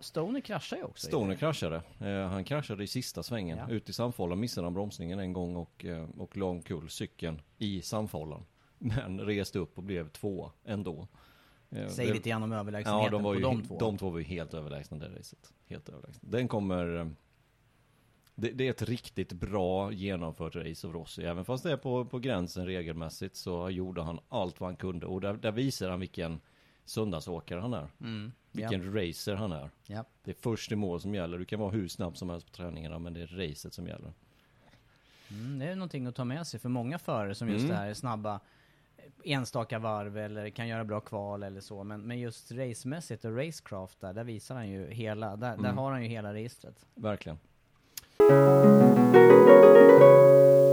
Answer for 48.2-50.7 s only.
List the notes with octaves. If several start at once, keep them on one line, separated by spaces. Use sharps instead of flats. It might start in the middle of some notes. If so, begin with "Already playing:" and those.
Already playing: E4 G#4
C#3
F#3
G#3
B2
B2
E3 F#4 A#4
C#4 G#4 B4
C#4 A#4 C#5
C#4 G#4
A#4
C#4
B4
C#3 C#5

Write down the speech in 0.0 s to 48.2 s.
Stoner kraschade ju också. Stoner kraschade. Eh, han kraschade i sista svängen. Ja. Ut i samfållan missade han bromsningen en gång och, eh, och la omkull cykeln i samfållan. Men reste upp och blev två ändå. Eh, Säg det- lite grann om överlägsenheten ja, de var på ju, de två. De två var ju helt överlägsna det racet. Helt överlägsna. Den kommer... eh, Det, det är ett riktigt bra genomfört race av Rossi. Även fast det är på, på gränsen regelmässigt så gjorde han allt vad han kunde. Och där, där visar han vilken söndagsåkare han är. Mm, Vilken racer han är. Ja. Det är först i mål som gäller. Du kan vara hur snabb som helst på träningarna men det är racet som gäller. Mm, det är någonting att ta med sig för många förare som just Mm. det här är snabba enstaka varv eller kan göra bra kval eller så. Men, men just racemässigt och racecraft där, där visar han ju hela, där, där Mm. har han ju hela registret. Verkligen.